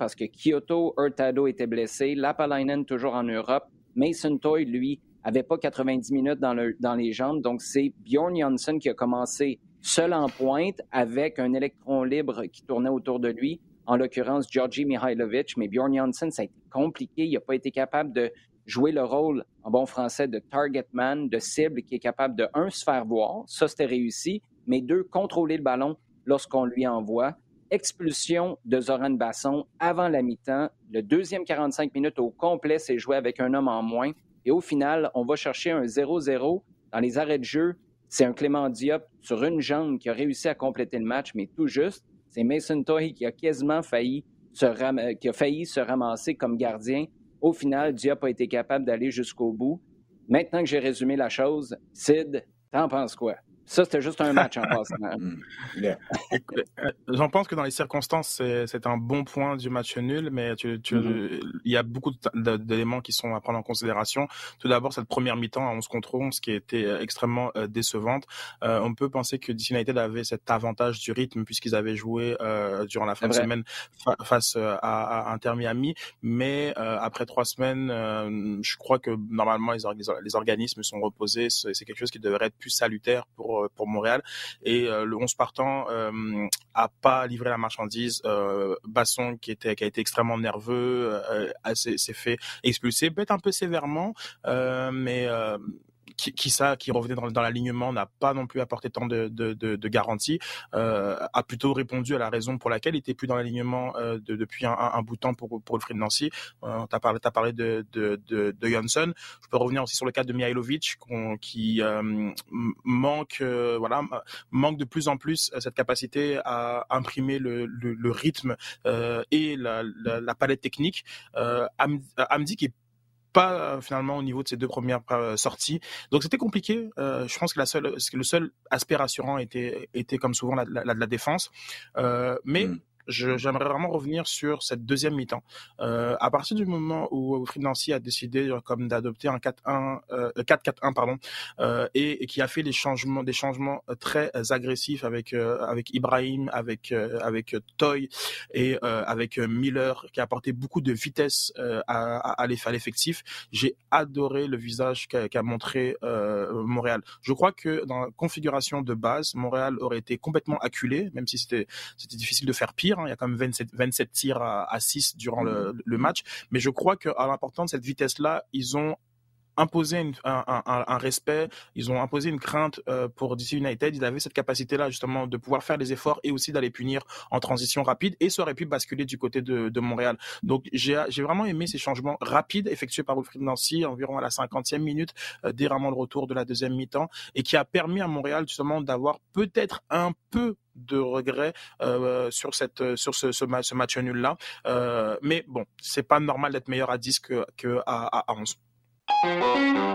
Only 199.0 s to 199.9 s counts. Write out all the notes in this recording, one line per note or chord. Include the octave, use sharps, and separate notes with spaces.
G#5
F3
F#4 B4
C#4
G2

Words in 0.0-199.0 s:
parce que Kyoto Hurtado était blessé, Lapalainen toujours en Europe, Mason Toy, lui, avait pas 90 minutes dans, dans les jambes. Donc, c'est Bjorn Janssen qui a commencé seul en pointe avec un électron libre qui tournait autour de lui, en l'occurrence Georgi Mihailovic. Mais Bjorn Janssen, ça a été compliqué. Il n'a pas été capable de jouer le rôle, en bon français, de target man, de cible qui est capable de, un, se faire voir, ça c'était réussi, mais deux, contrôler le ballon lorsqu'on lui envoie. Expulsion de Zoran Basson avant la mi-temps. Le deuxième 45 minutes au complet, c'est joué avec un homme en moins. Et au final, on va chercher un 0-0 dans les arrêts de jeu. C'est un Clément Diop sur une jambe qui a réussi à compléter le match, mais tout juste. C'est Mason Toy qui a quasiment failli a failli se ramasser comme gardien au final, Diop a été capable d'aller jusqu'au bout. Maintenant que j'ai résumé la chose, Sid, t'en penses quoi? Ça, c'était juste un match en passant. Mm. Euh, j'en pense que dans les circonstances, c'est un bon point du match nul, mais tu, tu, mm-hmm. il y a beaucoup d'éléments qui sont à prendre en considération. Tout d'abord, cette première mi-temps à 11 contre 11 qui été euh, extrêmement euh, décevante. Euh, on peut penser que DC United avait cet avantage du rythme puisqu'ils avaient joué euh, durant la fin de semaine face à, à, Inter Miami, mais après trois semaines, je crois que normalement les, les organismes sont reposés. C'est quelque chose qui devrait être plus salutaire pour euh, pour, Montréal. Et euh, le 11 partant euh, a pas livré la marchandise. Basson, qui était qui a été extrêmement nerveux, s'est fait expulser, peut-être un peu sévèrement, mais qui, ça, qui revenait dans, l'alignement, n'a pas non plus apporté tant de, garanties, euh, a plutôt répondu à la raison pour laquelle il était plus dans l'alignement euh, de, depuis un, bout de temps pour, pour Wilfried Nancy. Euh, tu as parlé, as parlé de, de, Johnson. Je peux revenir aussi sur le cas de Mihailovic, qui euh, manque, voilà, manque de plus en plus cette capacité à imprimer le, le, le rythme et la, palette technique. Euh, Amdi qui est pas euh, finalement au niveau de ces deux premières euh, sorties. Donc c'était compliqué. Euh, je pense que la seule, le seul aspect rassurant était, était comme souvent la, la, la défense. Euh, mais mm j'aimerais vraiment revenir sur cette deuxième mi-temps. Euh, à partir du moment où Nancy a décidé euh, comme d'adopter un 4-1, euh, 4-4-1 pardon, euh, et, et, qui a fait les changements, des changements euh, très agressifs avec euh, avec Ibrahim, avec avec Toy et avec Miller, qui a apporté beaucoup de vitesse à, à, à l'effectif. J'ai adoré le visage qu'a qu montré Montréal. Je crois que dans la configuration de base, Montréal aurait été complètement acculé, même si c'était c'était difficile de faire pire Hein. Il y a quand même 27, 27 tirs à, à 6 durant le, le, match. Mais je crois qu'à l'important de cette vitesse-là, ils ont imposé un, respect, ils ont imposé une crainte euh, pour DC United. Ils avaient cette capacité-là justement de pouvoir faire les efforts et aussi d'aller punir en transition rapide et ça aurait pu basculer du côté de, Montréal. Donc j'ai vraiment aimé ces changements rapides effectués par Wilfried Nancy environ à la 50e minute euh, le retour de la deuxième mi-temps et qui a permis à Montréal justement d'avoir peut-être un peu de regret euh, sur cette sur ce, ce, ce match nul là euh, mais bon c'est pas normal d'être meilleur à 10 que, que à, à 11